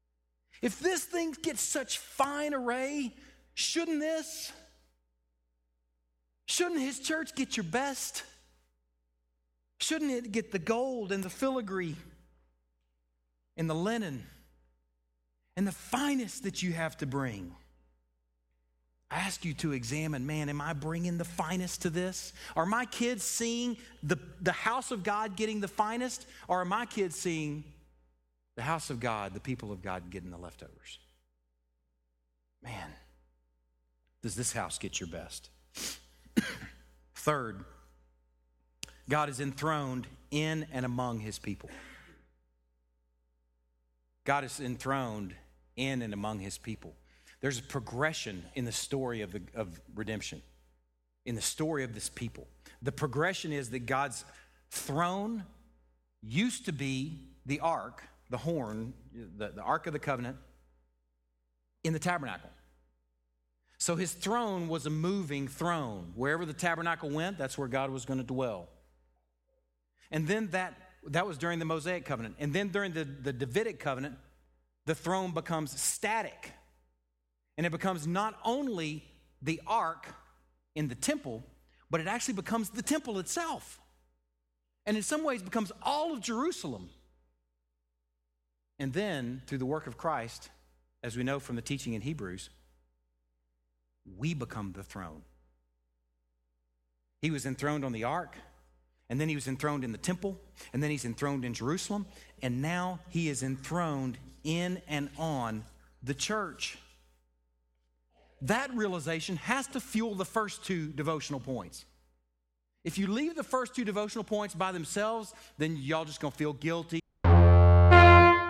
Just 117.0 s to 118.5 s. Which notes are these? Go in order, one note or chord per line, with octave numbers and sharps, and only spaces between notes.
F2
F4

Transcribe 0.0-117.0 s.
If this thing gets such fine array, shouldn't this? Shouldn't his church get your best? Shouldn't it get the gold and the filigree and the linen and the finest that you have to bring? I ask you to examine man, am I bringing the finest to this? Are my kids seeing the, the house of God getting the finest? Or are my kids seeing the house of God, the people of God getting the leftovers? Man, does this house get your best? Third, God is enthroned in and among his people. God is enthroned in and among his people. There's a progression in the story of, the, of redemption, in the story of this people. The progression is that God's throne used to be the ark, the horn, the, the ark of the covenant in the tabernacle. So his throne was a moving throne. Wherever the tabernacle went, that's where God was going to dwell. And then that, that was during the Mosaic covenant. And then during the, the Davidic covenant, the throne becomes static. And it becomes not only the ark in the temple, but it actually becomes the temple itself. And in some ways becomes all of Jerusalem. And then, through the work of Christ, as we know from the teaching in Hebrews, we become the throne. He was enthroned on the ark, and then he was enthroned in the temple, and then he's enthroned in Jerusalem, and now he is enthroned in and on the church. That realization has to fuel the first two devotional points. If you leave the first two devotional points by themselves, then y'all just gonna feel guilty.